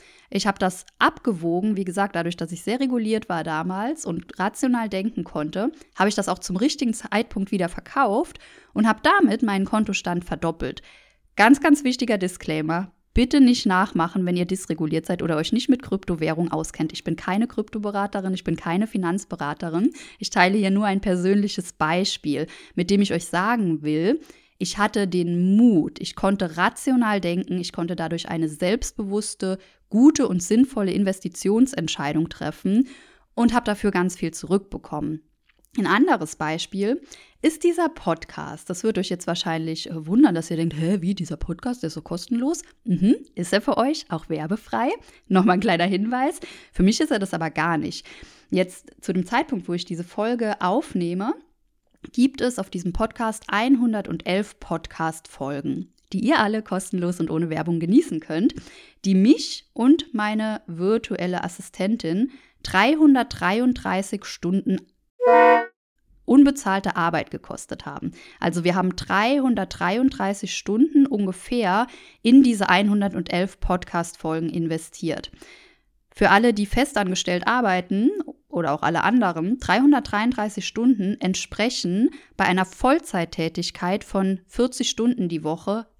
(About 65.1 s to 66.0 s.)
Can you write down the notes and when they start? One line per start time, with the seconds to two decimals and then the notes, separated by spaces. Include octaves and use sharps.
65.22 B4
65.27 A#3
65.32 D#4
65.37 F#4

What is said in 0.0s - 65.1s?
Ich habe das abgewogen, wie gesagt, dadurch, dass ich sehr reguliert war damals und rational denken konnte, habe ich das auch zum richtigen Zeitpunkt wieder verkauft und habe damit meinen Kontostand verdoppelt. Ganz, ganz wichtiger Disclaimer. Bitte nicht nachmachen, wenn ihr dysreguliert seid oder euch nicht mit Kryptowährung auskennt. Ich bin keine Kryptoberaterin, ich bin keine Finanzberaterin. Ich teile hier nur ein persönliches Beispiel, mit dem ich euch sagen will, ich hatte den Mut, ich konnte rational denken, ich konnte dadurch eine selbstbewusste, gute und sinnvolle Investitionsentscheidung treffen und habe dafür ganz viel zurückbekommen. Ein anderes Beispiel ist dieser Podcast. Das wird euch jetzt wahrscheinlich äh, wundern, dass ihr denkt, hä, wie dieser Podcast, der ist so kostenlos? Mhm, ist er für euch auch werbefrei? Nochmal ein kleiner Hinweis. Für mich ist er das aber gar nicht. Jetzt zu dem Zeitpunkt, wo ich diese Folge aufnehme, gibt es auf diesem Podcast 111 Podcast-Folgen, die ihr alle kostenlos und ohne Werbung genießen könnt, die mich und meine virtuelle Assistentin 333 Stunden